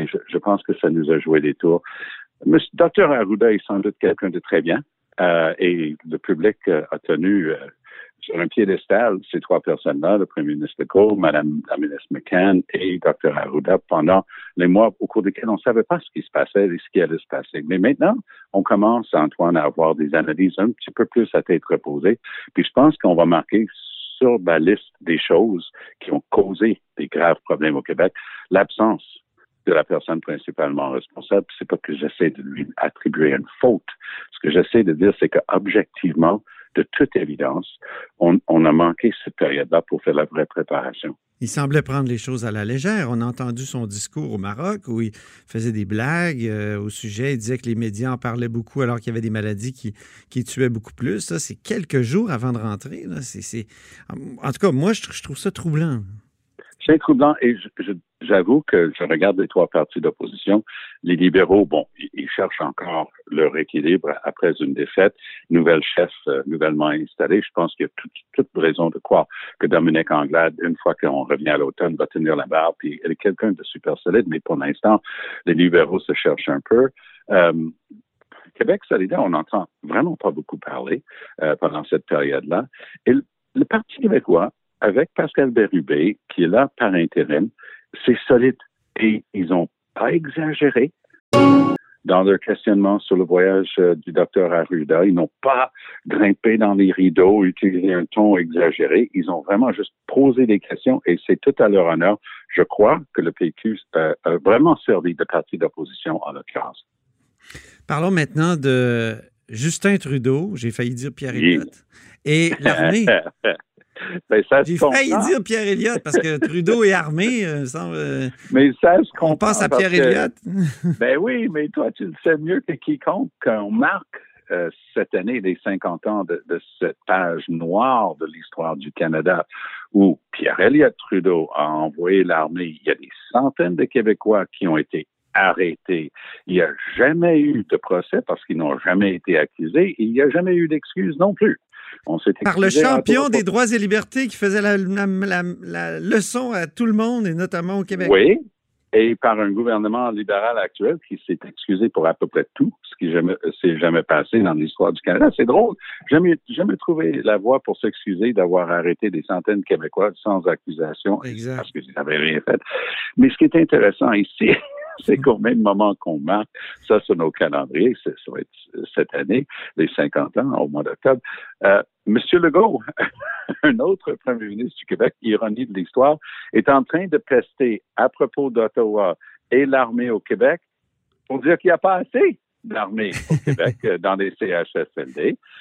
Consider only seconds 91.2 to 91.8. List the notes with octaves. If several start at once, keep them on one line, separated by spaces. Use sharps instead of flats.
F#3 C#4
D#3
F3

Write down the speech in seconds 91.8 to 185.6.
dans leur questionnement sur le voyage euh, du docteur Arruda. Ils n'ont pas grimpé dans les rideaux, utilisé un ton exagéré. Ils ont vraiment juste posé des questions et c'est tout à leur honneur. Je crois que le PQ euh, a vraiment servi de parti d'opposition en l'occurrence. Parlons maintenant de Justin Trudeau. J'ai failli dire Pierre. Elliott. Et l'armée. Ben, J'ai failli dire Pierre Elliott parce que Trudeau est armé. euh, euh, Mais ça se comprend. on pense à Pierre Elliott. Ben oui, mais toi, tu le sais mieux que quiconque qu'on marque euh, cette année les 50 ans de, de cette page noire de l'histoire du Canada où Pierre Elliott Trudeau a envoyé l'armée. Il y a des centaines de Québécois qui ont été arrêtés. Il n'y a jamais eu de procès parce qu'ils n'ont jamais été accusés et il n'y a jamais eu d'excuses non plus. On s'est Par le champion des droits et libertés qui faisait la, la, leçon à tout le monde et notamment au Québec. Oui, et par un gouvernement libéral actuel qui s'est excusé pour à peu près tout, ce qui jamais s'est jamais passé dans l'histoire du Canada. C'est drôle. Jamais, jamais trouvé la voie pour s'excuser d'avoir arrêté des centaines de Québécois sans accusation parce qu'ils n'avaient rien fait. Mais ce qui est intéressant ici, c'est qu'au même moment qu'on marque ça sur nos calendriers, ça va être cette année, les 50 ans au mois d'octobre, euh, Monsieur Legault, un autre premier ministre du Québec, ironie de l'histoire, est en train de tester à propos d'Ottawa et l'armée au Québec pour dire qu'il n'y a pas assez d'armée au Québec euh, dans les CHSLD.